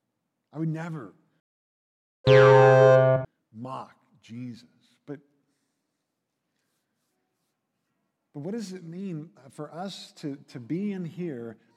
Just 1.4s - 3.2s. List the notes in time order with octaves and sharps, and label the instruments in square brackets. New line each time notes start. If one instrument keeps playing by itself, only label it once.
[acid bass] C3 [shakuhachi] G#4 [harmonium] C5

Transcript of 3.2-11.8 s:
mock Jesus. But but what does it mean uh, for us to, to be in here?